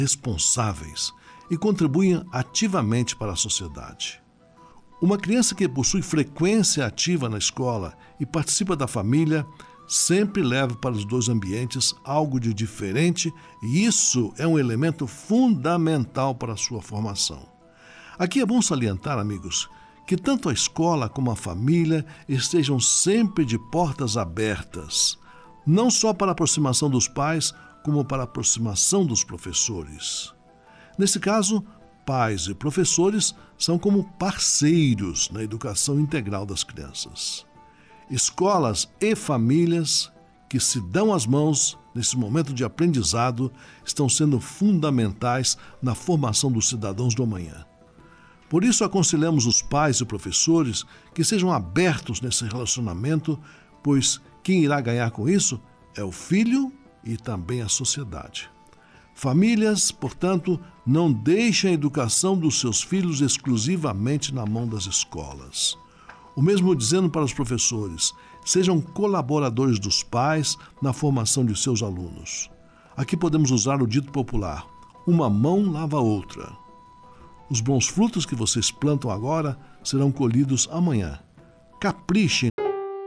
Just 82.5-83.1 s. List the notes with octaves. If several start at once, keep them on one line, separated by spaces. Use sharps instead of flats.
G#4
G4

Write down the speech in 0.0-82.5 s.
responsáveis e contribuem ativamente para a sociedade. Uma criança que possui frequência ativa na escola e participa da família sempre leva para os dois ambientes algo de diferente e isso é um elemento fundamental para a sua formação. Aqui é bom salientar, amigos, que tanto a escola como a família estejam sempre de portas abertas, não só para a aproximação dos pais, como para a aproximação dos professores. Nesse caso, pais e professores são como parceiros na educação integral das crianças. Escolas e famílias que se dão as mãos nesse momento de aprendizado estão sendo fundamentais na formação dos cidadãos do amanhã. Por isso, aconselhamos os pais e professores que sejam abertos nesse relacionamento, pois quem irá ganhar com isso é o filho e também a sociedade. Famílias, portanto, não deixem a educação dos seus filhos exclusivamente na mão das escolas. O mesmo dizendo para os professores: sejam colaboradores dos pais na formação de seus alunos. Aqui podemos usar o dito popular: uma mão lava a outra. Os bons frutos que vocês plantam agora serão colhidos amanhã. Caprichem